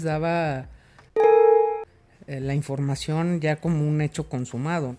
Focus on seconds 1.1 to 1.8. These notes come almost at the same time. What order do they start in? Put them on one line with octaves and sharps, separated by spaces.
A4 G#5 A#4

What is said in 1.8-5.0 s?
eh, la información ya como un hecho consumado.